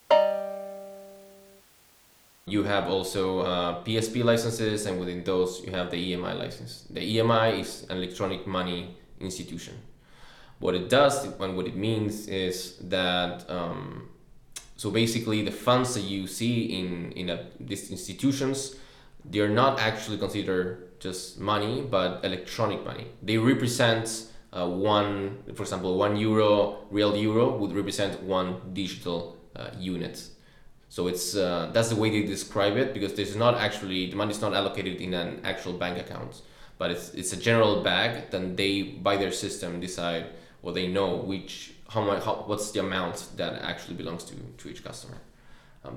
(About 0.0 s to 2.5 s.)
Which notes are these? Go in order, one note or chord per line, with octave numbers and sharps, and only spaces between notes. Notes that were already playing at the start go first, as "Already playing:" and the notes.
G3 D5 D#5 A#5